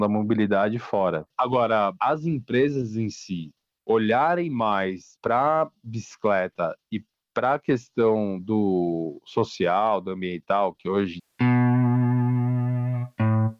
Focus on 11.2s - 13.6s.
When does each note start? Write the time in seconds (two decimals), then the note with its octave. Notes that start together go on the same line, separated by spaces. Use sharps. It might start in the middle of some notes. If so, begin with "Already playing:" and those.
11.41 B2
13.20 A2